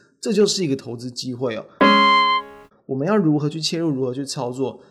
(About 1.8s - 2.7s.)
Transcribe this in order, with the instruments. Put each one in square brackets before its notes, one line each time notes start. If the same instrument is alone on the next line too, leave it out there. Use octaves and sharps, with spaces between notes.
[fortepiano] G#3 C#4 [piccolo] C6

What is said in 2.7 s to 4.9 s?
我们要如何去切入，如何去操作？